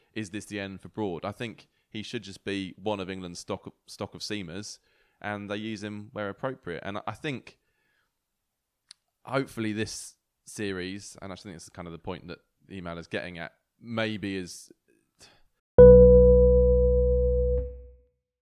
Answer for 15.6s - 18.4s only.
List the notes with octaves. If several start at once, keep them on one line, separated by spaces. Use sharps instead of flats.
B1 B4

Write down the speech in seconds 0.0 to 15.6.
Is this the end for Broad? I think he should just be one of England's stock, stock of seamers and they use him where appropriate. And I- think hopefully this series, and I think this is kind of the point that the email is getting at, maybe is